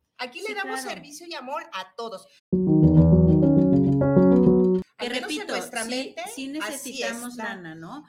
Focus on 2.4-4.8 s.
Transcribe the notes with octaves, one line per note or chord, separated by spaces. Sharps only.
F#3
D#3
E2
E2
F#3
D#3
C#4
F#3
C#3
C#3
C#4
F#3
B3
F#3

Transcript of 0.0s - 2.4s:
Aquí le damos servicio y amor a todos.